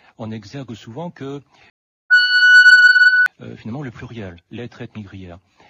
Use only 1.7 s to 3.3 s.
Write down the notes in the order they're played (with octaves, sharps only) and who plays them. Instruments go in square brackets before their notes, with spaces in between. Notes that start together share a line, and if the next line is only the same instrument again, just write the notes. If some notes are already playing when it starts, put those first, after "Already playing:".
[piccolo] F#6